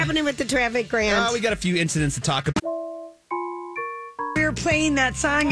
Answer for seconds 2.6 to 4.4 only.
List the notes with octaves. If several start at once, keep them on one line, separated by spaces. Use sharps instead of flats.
E4 D5 E5 C6
F4 G#5 B5 C6 C#7
A#4 C#6 A6 D7
D4 A#4 A#5 B5 C#6 G#6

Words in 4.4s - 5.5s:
We're playing that song.